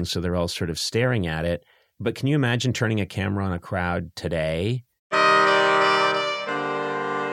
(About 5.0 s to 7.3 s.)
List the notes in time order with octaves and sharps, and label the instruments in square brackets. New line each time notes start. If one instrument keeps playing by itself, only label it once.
[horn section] C3 D#3 G3 D#5
D5
D5
D5
D3 G3 A#3 C5